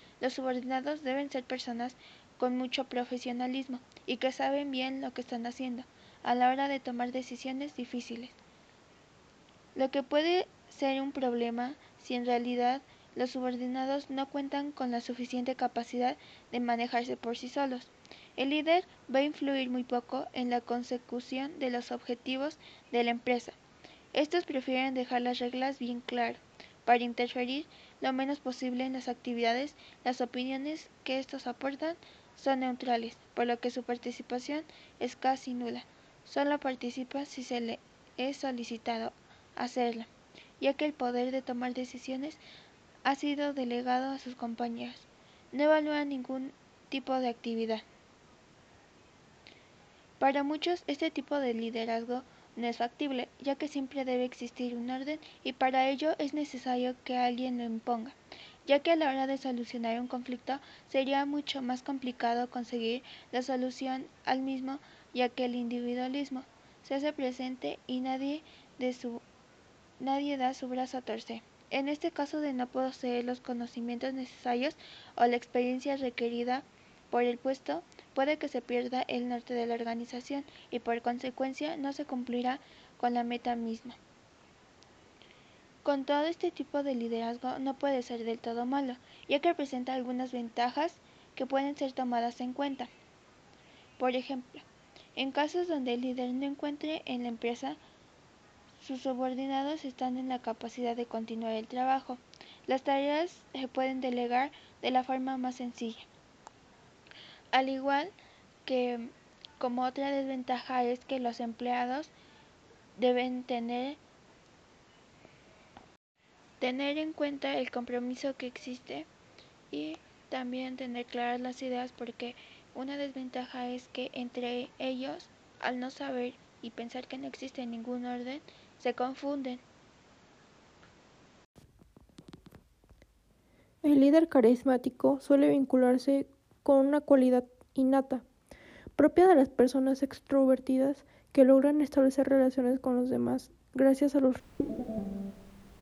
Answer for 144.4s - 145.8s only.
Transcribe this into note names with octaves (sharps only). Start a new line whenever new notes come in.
C#4
A3
B3
A3
G3